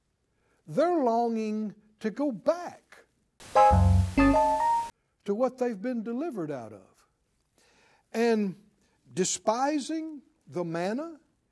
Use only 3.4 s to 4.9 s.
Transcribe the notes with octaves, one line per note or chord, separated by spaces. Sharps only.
C5 D#5 G#5 C6 E6
C#2 F#2
G1 C#4 C#5 A5 D#6 A6
D#5 A5
A#5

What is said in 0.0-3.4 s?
They're longing to go back